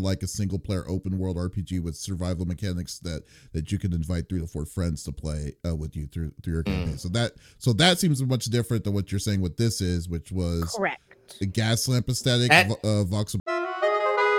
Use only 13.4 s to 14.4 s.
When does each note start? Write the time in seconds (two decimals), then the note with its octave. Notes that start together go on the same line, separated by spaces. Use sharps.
13.47 F4 E5
13.65 F#4
13.82 G#4 D#5
13.94 D#5
13.99 G#4
14.05 C5
14.17 G#4 B4